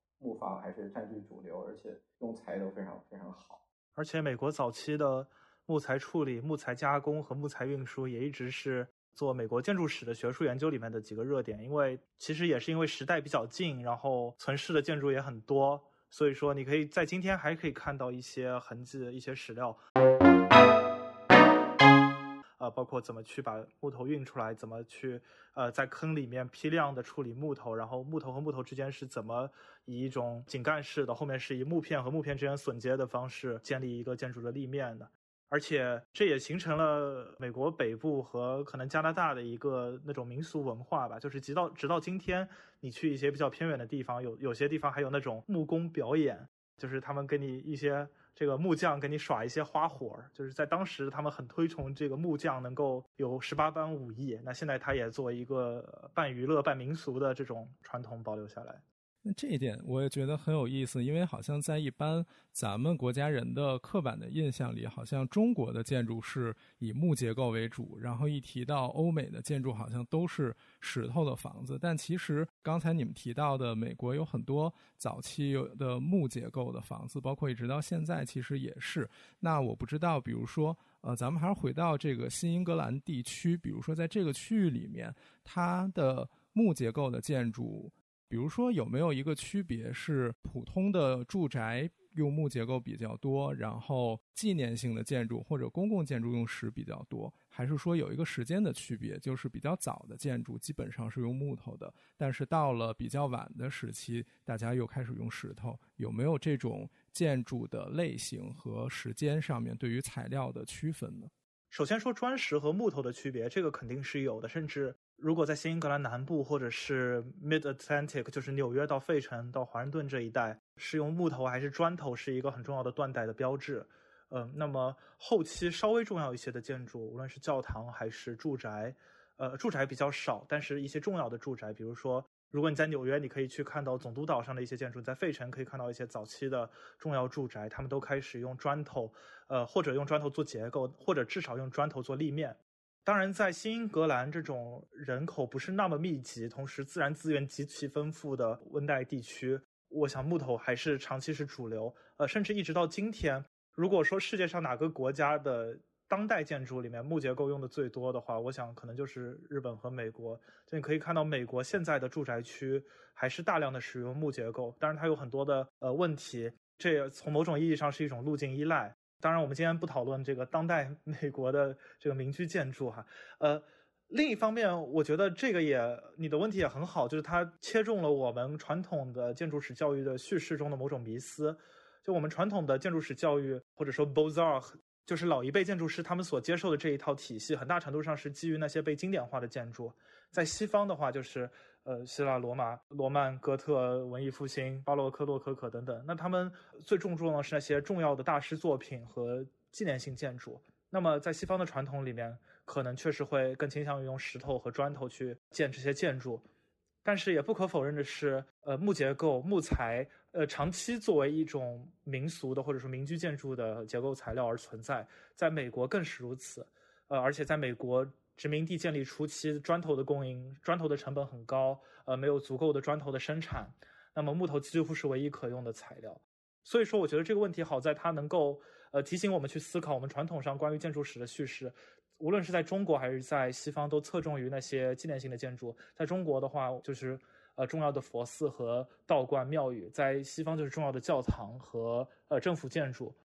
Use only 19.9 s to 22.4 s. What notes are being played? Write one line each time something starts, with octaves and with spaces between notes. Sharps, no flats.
C3
F#2 F4
G2 B2 A3 E5 D#6
B2 F#3 A3 D4 D#4
C#3 G#4 G#5 C6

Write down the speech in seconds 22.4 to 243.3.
呃，包括怎么去把木头运出来，怎么去呃在坑里面批量的处理木头，然后木头和木头之间是怎么以一种井盖式的，后面是以木片和木片之间榫接的方式建立一个建筑的立面的，而且这也形成了美国北部和可能加拿大的一个那种民俗文化吧，就是直到直到今天，你去一些比较偏远的地方，有有些地方还有那种木工表演。就是他们给你一些这个木匠给你耍一些花活儿，就是在当时他们很推崇这个木匠能够有十八般武艺。那现在他也作为一个半娱乐半民俗的这种传统保留下来。那这一点我也觉得很有意思，因为好像在一般咱们国家人的刻板的印象里，好像中国的建筑是以木结构为主，然后一提到欧美的建筑，好像都是石头的房子。但其实刚才你们提到的美国有很多早期有的木结构的房子，包括一直到现在，其实也是。那我不知道，比如说，呃，咱们还是回到这个新英格兰地区，比如说在这个区域里面，它的木结构的建筑。比如说，有没有一个区别是普通的住宅用木结构比较多，然后纪念性的建筑或者公共建筑用石比较多？还是说有一个时间的区别，就是比较早的建筑基本上是用木头的，但是到了比较晚的时期，大家又开始用石头？有没有这种建筑的类型和时间上面对于材料的区分呢？首先说砖石和木头的区别，这个肯定是有的，甚至。如果在新英格兰南部或者是 Mid Atlantic，就是纽约到费城到华盛顿这一带，是用木头还是砖头，是一个很重要的断代的标志。嗯，那么后期稍微重要一些的建筑，无论是教堂还是住宅，呃，住宅比较少，但是一些重要的住宅，比如说，如果你在纽约，你可以去看到总督岛上的一些建筑；在费城可以看到一些早期的重要住宅，他们都开始用砖头，呃，或者用砖头做结构，或者至少用砖头做立面。当然，在新英格兰这种人口不是那么密集，同时自然资源极其丰富的温带地区，我想木头还是长期是主流。呃，甚至一直到今天，如果说世界上哪个国家的当代建筑里面木结构用的最多的话，我想可能就是日本和美国。就你可以看到，美国现在的住宅区还是大量的使用木结构，当然它有很多的呃问题，这也从某种意义上是一种路径依赖。当然，我们今天不讨论这个当代 美国的这个民居建筑哈。呃，另一方面，我觉得这个也你的问题也很好，就是它切中了我们传统的建筑史教育的叙事中的某种迷思。就我们传统的建筑史教育，或者说 b o z a r。就是老一辈建筑师他们所接受的这一套体系，很大程度上是基于那些被经典化的建筑。在西方的话，就是呃希腊、罗马、罗曼、哥特、文艺复兴、巴洛克、洛可可等等。那他们最重重的是那些重要的大师作品和纪念性建筑。那么在西方的传统里面，可能确实会更倾向于用石头和砖头去建这些建筑。但是也不可否认的是，呃，木结构、木材，呃，长期作为一种民俗的或者说民居建筑的结构材料而存在，在美国更是如此。呃，而且在美国殖民地建立初期，砖头的供应，砖头的成本很高，呃，没有足够的砖头的生产，那么木头几乎是唯一可用的材料。所以说，我觉得这个问题好在它能够，呃，提醒我们去思考我们传统上关于建筑史的叙事。无论是在中国还是在西方，都侧重于那些纪念性的建筑。在中国的话，就是呃重要的佛寺和道观庙宇；在西方，就是重要的教堂和呃政府建筑。